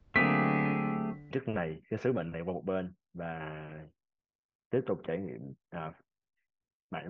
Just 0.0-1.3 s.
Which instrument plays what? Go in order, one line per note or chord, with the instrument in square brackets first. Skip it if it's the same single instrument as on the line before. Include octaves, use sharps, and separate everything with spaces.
[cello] D3 [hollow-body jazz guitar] F#3 A#3 C4 [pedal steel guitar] A3 G4 G#4 [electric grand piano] B6